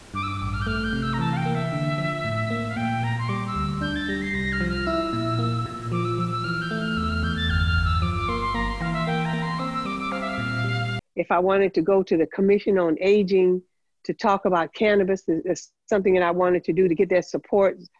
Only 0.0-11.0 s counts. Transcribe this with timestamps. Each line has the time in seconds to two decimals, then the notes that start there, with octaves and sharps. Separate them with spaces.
0.14 G2 D6
0.23 E6
0.28 D6
0.40 A1 D6
0.53 F6
0.61 G6
0.67 A3 F6
0.84 G6
0.93 C3
1.02 E6
1.13 A#5
1.19 E3 A5
1.32 F5
1.36 G5
1.46 A#3
1.55 E5
1.72 D3
1.98 F3
2.24 A2
2.50 A#3
2.69 F5
2.76 A#2 G5
3.03 A#2 A#5
3.18 C6
3.29 G3 D6
3.47 E6
3.55 D2
3.81 D4 G6
3.95 A6
4.08 G3 A#6
4.21 C7
4.34 C2 A#6
4.52 F6
4.61 F3
4.69 F6
4.86 E4 E6
5.13 A#2
5.39 A#3
5.66 A#2
5.92 F3 D6
6.04 E6
6.18 F3 E6
6.31 E6
6.44 E3 F6
6.61 G6
6.71 A3
6.80 F6
6.97 E2 E6
7.09 F6
7.23 E2 G6
7.36 A6
7.49 G1 F6
7.66 F6
7.75 G1
7.84 E6
8.02 F3 D6
8.15 D6
8.28 A#3 C6
8.42 C6
8.54 A#3 A#5
8.68 C6
8.81 E3 F5
8.93 E5
9.07 A#3 G5
9.25 A#5
9.33 A#3
9.42 C6
9.59 C4 E6
9.73 E6
9.85 G3 D6
9.99 D6
10.11 C4 F5
10.21 E5
10.28 F5
10.38 A#2
10.64 G3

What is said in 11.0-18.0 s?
if I wanted to go to the Commission on Aging to talk about cannabis, is something that I wanted to do to get their support.